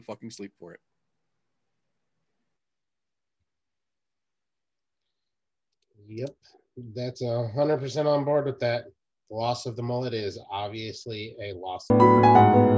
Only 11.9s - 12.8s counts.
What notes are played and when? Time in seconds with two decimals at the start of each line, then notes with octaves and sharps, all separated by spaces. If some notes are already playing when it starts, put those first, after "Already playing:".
Already playing: A2 B3 D4
12.00 F#3 B5
12.17 A2
12.23 G#5
12.35 G#2 F#5
12.54 B3